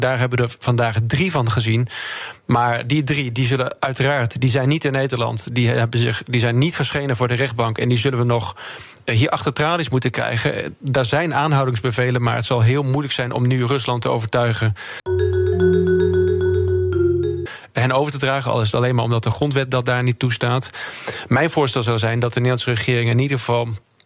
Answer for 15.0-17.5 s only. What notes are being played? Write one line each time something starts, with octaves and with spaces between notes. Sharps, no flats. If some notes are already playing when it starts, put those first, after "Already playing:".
F#2 F#4
G#4
F#4
G#4
F3
F#4
G#4
F#4
F#2 G#4
F#4
G#4
F#2 F#4
G#4
F#4
C#3 F4
G#4